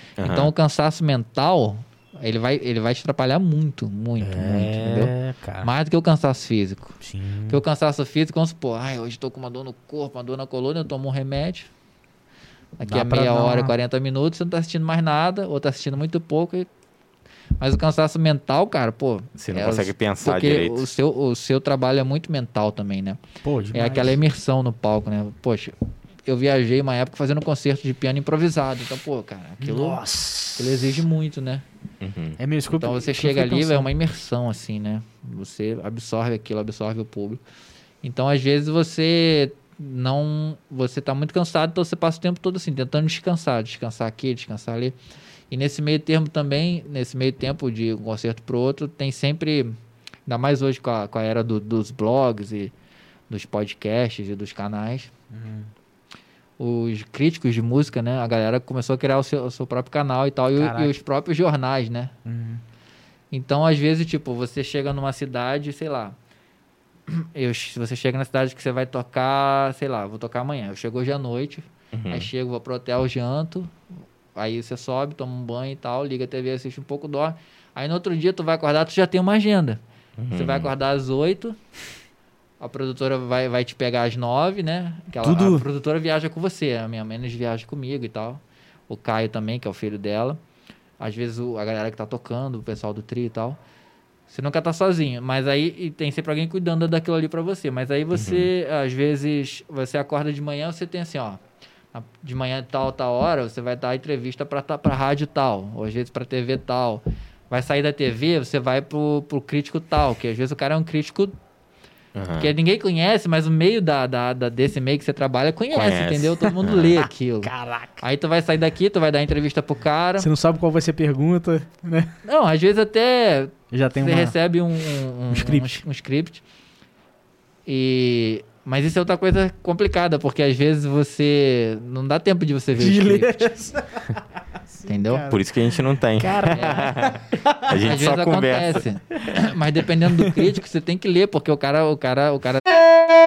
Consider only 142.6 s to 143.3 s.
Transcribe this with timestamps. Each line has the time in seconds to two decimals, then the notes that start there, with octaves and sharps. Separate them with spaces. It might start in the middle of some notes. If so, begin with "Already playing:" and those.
142.66 F#4
142.71 E4
143.09 E4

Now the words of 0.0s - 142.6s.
Aham. Então o cansaço mental, ele vai, ele vai te atrapalhar muito, muito, muito, entendeu? É, cara. Mais do que o cansaço físico. Sim. Porque o cansaço físico, vamos supor, ai, hoje tô com uma dor no corpo, uma dor na coluna, eu tomo um remédio. Daqui Dá a meia hora, uma- 40 minutos, você não tá assistindo mais nada, ou tá assistindo muito pouco. e- Mas o cansaço mental, cara, pô. Você não é consegue pensar porque direito. O seu, o seu trabalho é muito mental também, né? Pô, É demais. aquela imersão no palco, né? Poxa, eu viajei uma época fazendo um concerto de piano improvisado. Então, pô, cara, aquilo, Nossa. aquilo exige muito, né? Uhum. É mesmo, desculpa. Então você chega ali, é uma imersão, assim, né? Você absorve aquilo, absorve o público. Então, às vezes, você não. Você tá muito cansado, então você passa o tempo todo assim, tentando descansar, descansar aqui, descansar ali. E nesse meio termo também, nesse meio tempo de um concerto pro outro, tem sempre. Ainda mais hoje com a, com a era do- dos blogs e dos podcasts e dos canais. Os críticos de música, né? A galera começou a criar o seu, o seu próprio canal e tal. E, e os próprios jornais, né? Uhum. Então, às vezes, tipo, você chega numa cidade, sei lá. Eu, se você chega na cidade que você vai tocar, sei lá, vou tocar amanhã. Eu chego hoje à noite, Uhum. aí chego, vou pro hotel, janto. Aí você sobe, toma um banho e tal, liga a TV, assiste um pouco, dorme. Aí no outro dia tu vai acordar, tu já tem uma agenda. Você Uhum. vai acordar às 8. a produtora vai, vai te pegar às nove, né? Que ela- Tudo- A produtora viaja com você, a minha menos viaja comigo e tal. O Caio também, que é o filho dela. Às vezes o- a galera que tá tocando, o pessoal do trio e tal. Você nunca tá sozinho, mas aí e tem sempre alguém cuidando daquilo ali pra você. Mas aí você, às vezes, você acorda de manhã, você tem assim, ó. De manhã tal, tal hora, você vai dar entrevista pra, ta- pra rádio tal, ou às vezes pra TV tal. Vai sair da TV, você vai pro, pro crítico tal, que às vezes o cara é um crítico Aham. que ninguém conhece, mas o meio da, da, da- desse meio que você trabalha conhece, Conhece. entendeu? Todo mundo lê aquilo. Caraca. Aí tu vai sair daqui, tu vai dar entrevista pro cara. Você não sabe qual vai ser a pergunta, né? Não, às vezes até Já tem você uma... recebe um, um, Um script. um, um script. E mas isso é outra coisa complicada, porque às vezes você não dá tempo de você ver de o ler. script, entendeu? cara. Por isso que a gente não tem. a gente às só vezes conversa. acontece. Mas dependendo do crítico, você tem que ler, porque o cara, o cara, o cara